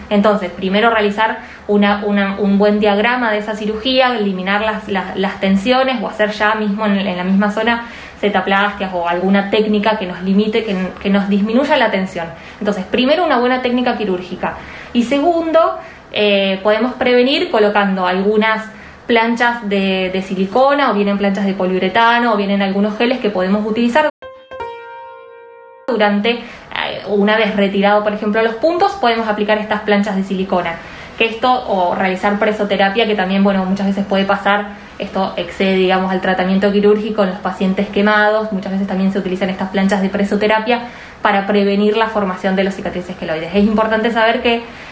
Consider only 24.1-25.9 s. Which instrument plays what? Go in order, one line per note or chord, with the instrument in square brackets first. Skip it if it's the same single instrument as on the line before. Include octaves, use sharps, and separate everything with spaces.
[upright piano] C5
C5
A#4